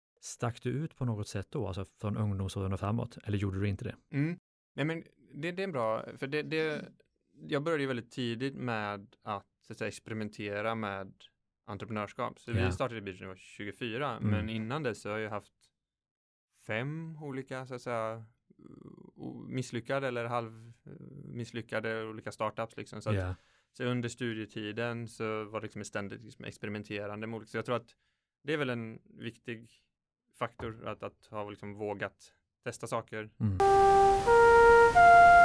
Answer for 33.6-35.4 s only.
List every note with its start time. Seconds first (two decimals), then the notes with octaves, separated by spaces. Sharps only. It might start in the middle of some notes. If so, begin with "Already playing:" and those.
Already playing: G4
34.27 A#4
34.96 F5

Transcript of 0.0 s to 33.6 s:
stack du ut på något sätt då, alltså från ungdomsåren och framåt, eller gjorde du inte det? Mm. Nej, men det, det är bra, för det, det, jag började ju väldigt tidigt med att, så att säga, experimentera med entreprenörskap. Så ja. vi startade Beatroot när jag var 24, mm. men innan dess så har jag haft fem olika så att säga misslyckade eller halvmisslyckade olika startups liksom. Så, yeah. så under studietiden så var det liksom ständigt liksom experimenterande med olika, så jag tror att det är väl en viktig faktor att, att ha liksom vågat testa saker, mm.